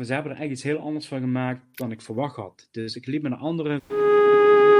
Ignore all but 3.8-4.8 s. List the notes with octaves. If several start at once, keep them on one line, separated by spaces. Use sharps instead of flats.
G#4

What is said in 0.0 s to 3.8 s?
van, ze hebben er echt iets heel anders van gemaakt dan ik verwacht had. Dus ik liep met een andere